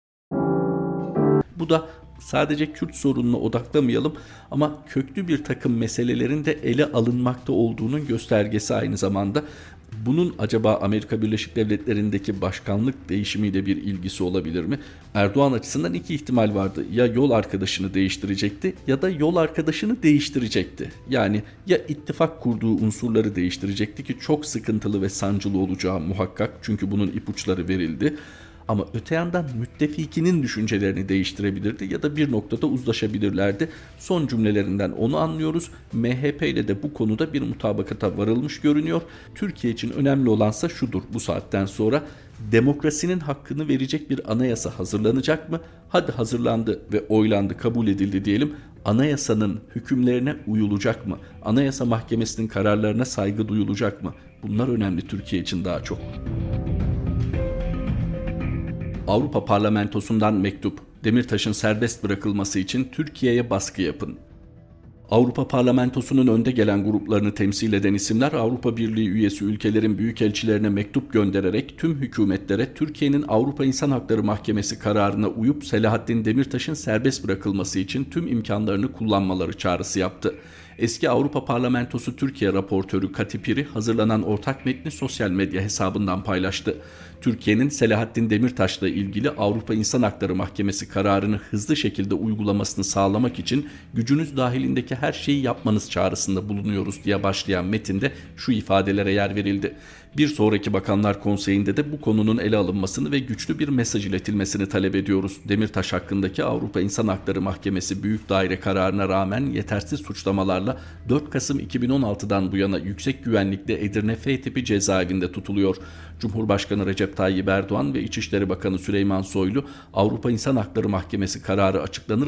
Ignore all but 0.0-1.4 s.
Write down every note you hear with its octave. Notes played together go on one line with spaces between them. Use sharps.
G1 F2 E3 G3 C#4
D3 A3 E4 G4